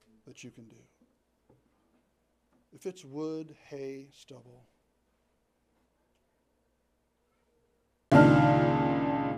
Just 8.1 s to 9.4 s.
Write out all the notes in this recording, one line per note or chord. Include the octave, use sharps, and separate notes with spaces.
C#2 A#2 D#3 D4 F6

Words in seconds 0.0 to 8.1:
that you can do. If it's wood, hay, stubble,